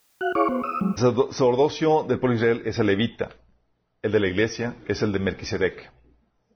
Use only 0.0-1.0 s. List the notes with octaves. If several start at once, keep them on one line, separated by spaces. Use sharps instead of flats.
F#4 F5 F#6
E4 G#4 C#5 F5 C#6 D6
B3 C5
D#6 E6
F#3 G#3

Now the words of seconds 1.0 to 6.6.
sacerdocio del pueblo de Israel es el levita. El de la iglesia es el de Melquisedec.